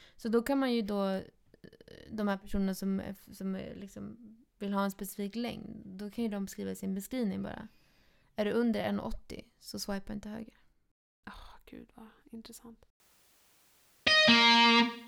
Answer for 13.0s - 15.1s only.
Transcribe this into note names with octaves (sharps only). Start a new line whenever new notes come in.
D#5
A#3